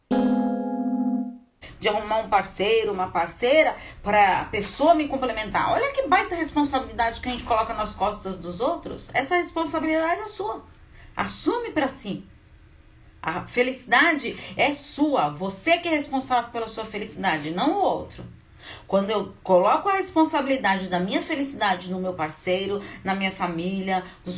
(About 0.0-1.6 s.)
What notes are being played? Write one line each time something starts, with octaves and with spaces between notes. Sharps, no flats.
G#3 B3 C4 F5 G#5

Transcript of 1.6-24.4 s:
de arrumar um parceiro, uma parceira, para a pessoa me complementar. Olha que baita responsabilidade que a gente coloca nas costas dos outros. Essa responsabilidade é sua. Assume para si. A felicidade é sua. Você que é responsável pela sua felicidade, não o outro. Quando eu coloco a responsabilidade da minha felicidade no meu parceiro, na minha família, nos